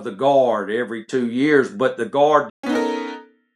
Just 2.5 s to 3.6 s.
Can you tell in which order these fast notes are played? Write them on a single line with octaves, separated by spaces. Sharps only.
C#4 B3 D#4 A4 A#4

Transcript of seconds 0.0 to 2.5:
the guard every two years, but the guard